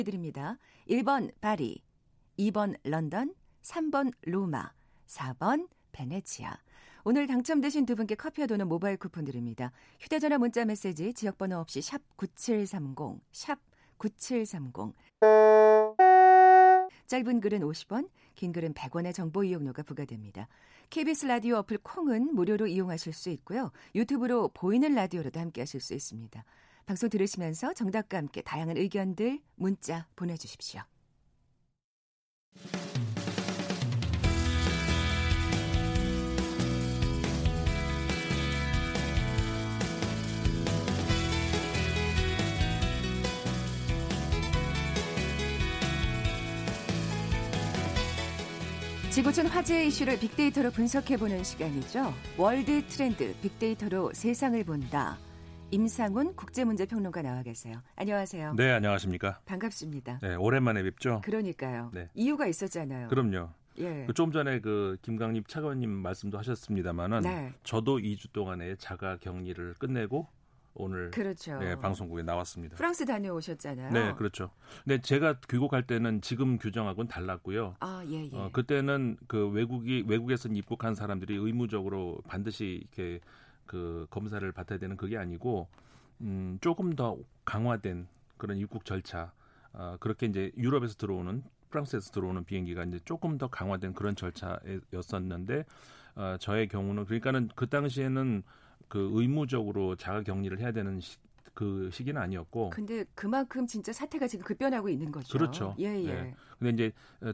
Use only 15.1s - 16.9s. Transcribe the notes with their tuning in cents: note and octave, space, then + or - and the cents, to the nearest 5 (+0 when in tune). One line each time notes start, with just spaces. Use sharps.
A3 -35
F#4 +15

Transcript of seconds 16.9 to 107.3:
짧은 글은 50원, 긴 글은 100원의 정보 이용료가 부과됩니다. KBS 라디오 어플 콩은 무료로 이용하실 수 있고요. 유튜브로 보이는 라디오로도 함께 하실 수 있습니다. 방송 들으시면서 정답과 함께 다양한 의견들 문자 보내주십시오. 지구촌 화제 이슈를 빅데이터로 분석해보는 시간이죠. 월드 트렌드 빅데이터로 세상을 본다. 임상훈 국제문제평론가 나와 계세요. 안녕하세요. 네, 안녕하십니까. 반갑습니다. 네, 오랜만에 뵙죠. 그러니까요. 네. 이유가 있었잖아요. 그럼요. 예. 그좀 전에 그 김강립 차관님 말씀도 하셨습니다만은 네. 저도 2주 동안의 자가 격리를 끝내고 오늘 그렇죠. 네, 방송국에 나왔습니다. 프랑스 다녀오셨잖아요. 네, 그렇죠. 근데 제가 귀국할 때는 지금 규정하고는 달랐고요. 아, 예, 예. 어, 그때는 그 외국이 외국에서 입국한 사람들이 의무적으로 반드시 이렇게 그 검사를 받아야 되는 그게 아니고 음, 조금 더 강화된 그런 입국 절차 어, 그렇게 이제 유럽에서 들어오는 프랑스에서 들어오는 비행기가 이제 조금 더 강화된 그런 절차였었는데 어, 저의 경우는 그러니까는 그 당시에는 그 의무적으로 자가 격리를 해야 되는 시, 그 시기는 아니었고. 근데 그만큼 진짜 사태가 지금 급변하고 있는 거죠. 그렇죠. 예, 예. 네. 근데 이제